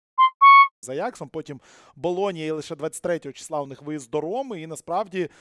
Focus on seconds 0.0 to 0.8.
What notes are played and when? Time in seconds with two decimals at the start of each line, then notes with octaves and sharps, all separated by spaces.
0.18 C6
0.41 C#6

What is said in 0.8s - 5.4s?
за Яксом. Потім Болонія і лише 23 числа у них виїзд до Роми. І насправді